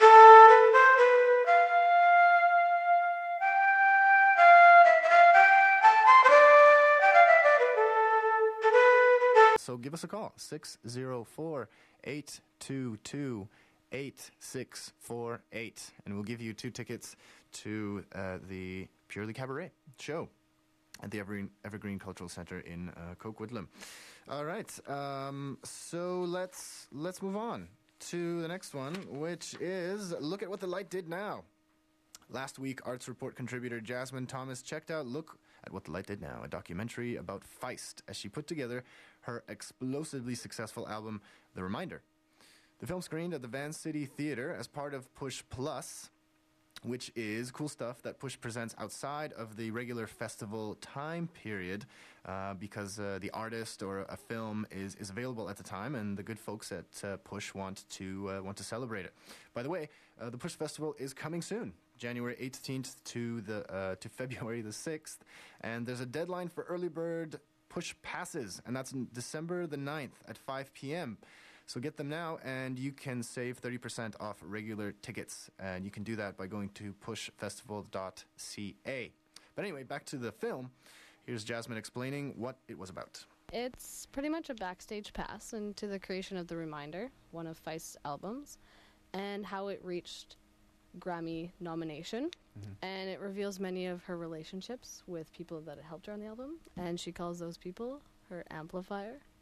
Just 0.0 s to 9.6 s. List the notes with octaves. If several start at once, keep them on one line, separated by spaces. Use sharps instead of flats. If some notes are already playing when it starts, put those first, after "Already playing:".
A4
B4
C5
B4
F5
G5
F5
E5
E5
F5
G5
A5
C6
C5
D5
G5
F5
E5
D5
B4
A4
A4
B4
B4
A4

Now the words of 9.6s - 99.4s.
so, give us a call 604 822 8648 and we'll give you two tickets to uh, the Purely Cabaret show at the Evergreen, Evergreen Cultural Center in uh, Coquitlam. All right, um, so let's let's move on to the next one, which is look at what the light did now. Last week, Arts Report contributor Jasmine Thomas checked out Look at What the Light Did Now, a documentary about Feist, as she put together her explosively successful album, The Reminder. The film screened at the Vancity Theatre as part of Push Plus, which is cool stuff that Push presents outside of the regular festival time period uh, because uh, the artist or a film is, is available at the time and the good folks at uh, Push want to, uh, want to celebrate it. By the way, uh, the Push Festival is coming soon. January 18th to the uh, to February the 6th, and there's a deadline for early bird push passes, and that's December the 9th at 5 p.m. So get them now, and you can save 30% off regular tickets. And you can do that by going to pushfestival.ca. But anyway, back to the film. Here's Jasmine explaining what it was about. It's pretty much a backstage pass into the creation of The Reminder, one of Feist's albums, and how it reached Grammy nomination. Mm-hmm. And it reveals many of her relationships with people that helped her on the album, and she calls those people her amplifier.